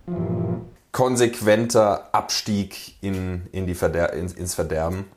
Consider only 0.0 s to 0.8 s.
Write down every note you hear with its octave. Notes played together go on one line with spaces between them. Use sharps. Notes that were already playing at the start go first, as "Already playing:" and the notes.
G2 A#2 E3 F3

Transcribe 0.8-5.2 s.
konsequenter Abstieg in, in die Verder ins, ins Verderben.